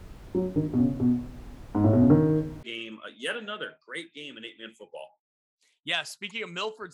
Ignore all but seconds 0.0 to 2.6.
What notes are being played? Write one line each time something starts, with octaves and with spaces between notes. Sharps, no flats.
F#3
D#3
B2
C#3
B2
G#2
A2
B2
C#3
D#3